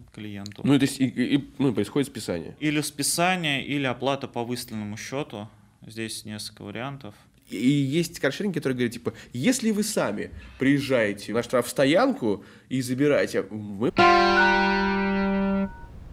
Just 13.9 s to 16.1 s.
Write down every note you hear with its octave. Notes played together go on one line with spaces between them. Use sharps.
G3 F4 F5 F#5 C6
A#5 F#6